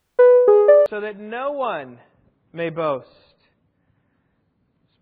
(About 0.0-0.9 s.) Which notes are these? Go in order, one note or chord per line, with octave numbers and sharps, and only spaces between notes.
B4
G#4
D5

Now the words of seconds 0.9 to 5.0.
so that no one may boast. As